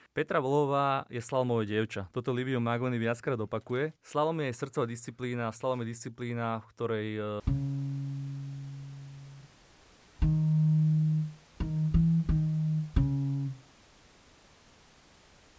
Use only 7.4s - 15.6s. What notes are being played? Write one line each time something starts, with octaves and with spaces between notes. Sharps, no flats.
C#3
D#3
D#3
E3
D#3
C#3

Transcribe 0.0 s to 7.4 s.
Petra Vlhová je slalomové dievča. Toto Livio Magoni viackrát opakuje. Slalom je srdcová disciplína, slalom je disciplína, v ktorej e,